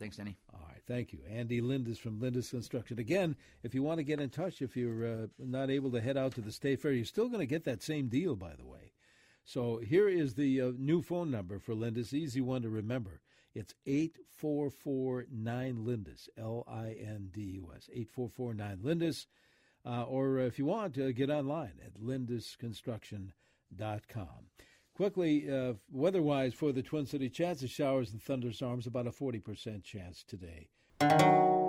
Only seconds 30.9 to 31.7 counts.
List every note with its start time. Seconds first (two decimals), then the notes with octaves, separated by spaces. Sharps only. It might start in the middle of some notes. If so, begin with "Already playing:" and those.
31.00 D3
31.10 D#3
31.19 F#3